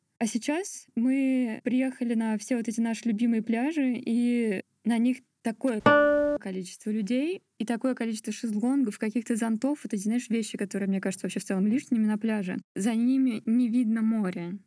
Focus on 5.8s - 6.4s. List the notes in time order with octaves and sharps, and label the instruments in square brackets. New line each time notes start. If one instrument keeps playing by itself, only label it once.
[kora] D4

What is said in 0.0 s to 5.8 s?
А сейчас мы приехали на все вот эти наши любимые пляжи, и на них такое